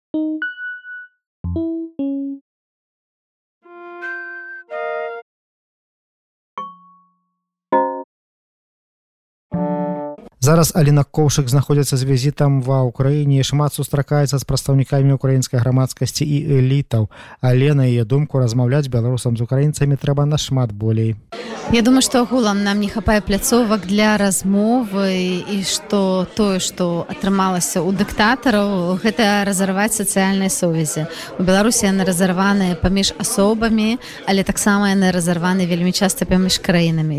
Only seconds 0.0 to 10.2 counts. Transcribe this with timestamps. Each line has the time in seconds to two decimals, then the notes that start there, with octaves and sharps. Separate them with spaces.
0.14 D#4
0.42 F#6
1.44 F2
1.56 E4
1.99 C#4
3.68 F4
4.02 G6
4.70 A#4 D#5 F5
6.58 C#6
7.72 C#4 F#4 C5 D#5 A#5
9.54 D3 F3 F#3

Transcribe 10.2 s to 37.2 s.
Зараз Аліна Коўшык знаходзіцца з візітам ва ўкраіне шмат сустракаецца з прадстаўнікамі украінскай грамадскасці і элітаў. Але на яе думку размаўляць беларусам з украінцамі трэба нашмат болей. Я думаю, што агулам нам не хапае пляцовак для размовы і што тое, што атрымалася ў дыктатараў, гэта разарваць сацыяльнай сувязі. У Беларусі яны разарваныя паміж асобамі, але таксама яны разарваны вельмі часта паміж краінамі.